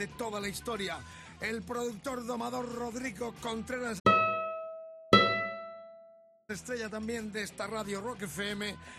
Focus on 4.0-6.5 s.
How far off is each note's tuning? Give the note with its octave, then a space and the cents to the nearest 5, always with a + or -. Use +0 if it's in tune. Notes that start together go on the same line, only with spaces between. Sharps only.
E5 -30
E5 +10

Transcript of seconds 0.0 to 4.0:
de toda la historia. El productor domador Rodrigo Contreras,